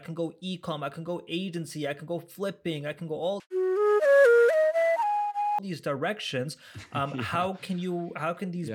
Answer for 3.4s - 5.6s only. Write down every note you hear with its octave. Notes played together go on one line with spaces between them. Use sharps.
F#4
G#4
D#5
C#5
A#4
E5
D#5
E5
A#5
G#5
G#5